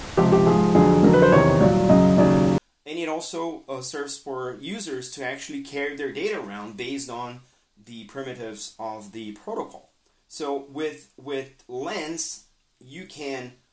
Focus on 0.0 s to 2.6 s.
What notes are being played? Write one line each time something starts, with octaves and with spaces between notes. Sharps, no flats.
C#2 C3 F3 G4
G4
G#2 F3 G#4
F2 D3 F#3 G#4
F2 D3 F#3 A#4
B4
C5
E2 C3 D#3 C#5
C2 A#2 F#3 D5
F#2 C#3 F#3 D#5
D#2 C#3 F#3 D5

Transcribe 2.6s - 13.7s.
and it also uh, serves for users to actually carry their data around based on the primitives of the protocol. So with with Lens, you can